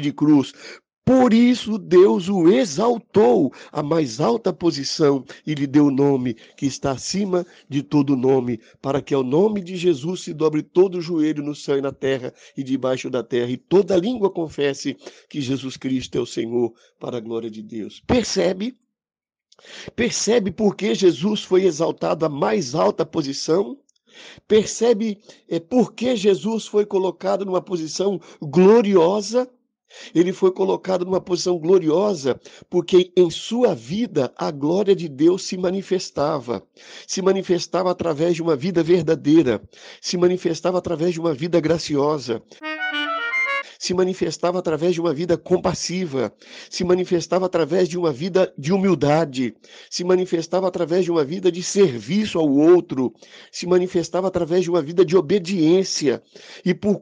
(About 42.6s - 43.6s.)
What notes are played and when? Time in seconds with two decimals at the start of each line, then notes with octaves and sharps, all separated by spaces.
42.63 D#4
42.80 F#5
42.92 D4
43.06 E5
43.19 A#4
43.32 C6
43.47 C#5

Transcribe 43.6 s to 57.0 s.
se manifestava através de uma vida compassiva, se manifestava através de uma vida de humildade, se manifestava através de uma vida de serviço ao outro, se manifestava através de uma vida de obediência. E por